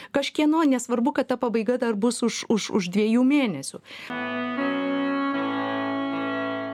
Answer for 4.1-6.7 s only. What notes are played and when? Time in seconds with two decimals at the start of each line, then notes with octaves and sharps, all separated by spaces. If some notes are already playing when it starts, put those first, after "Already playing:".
Already playing: A2 E3 B3
4.57 B2 F#3 C#4
5.33 A2 E3 C#4
6.10 A2 E3